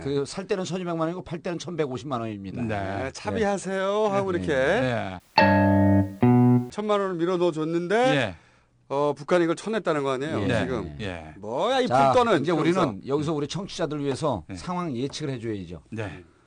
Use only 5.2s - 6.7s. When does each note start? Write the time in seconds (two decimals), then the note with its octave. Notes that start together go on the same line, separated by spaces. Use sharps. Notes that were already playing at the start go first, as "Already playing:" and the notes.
5.38 G2 C#5 D#5 A5
6.23 B2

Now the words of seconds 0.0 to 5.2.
그살 때는 천이백만 원이고 팔 때는 천백오십만 원입니다. 네. 네, 차비하세요 하고 이렇게 네.